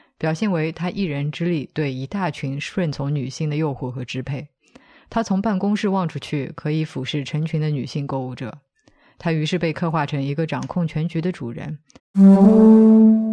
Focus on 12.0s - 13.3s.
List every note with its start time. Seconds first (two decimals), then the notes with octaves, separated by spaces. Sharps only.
12.16 G3
12.42 A3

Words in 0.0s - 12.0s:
表现为他一人之力对一大群顺从女性的诱惑和支配。他从办公室望出去，可以俯视成群的女性购物者。他于是被刻画成一个掌控全局的主人，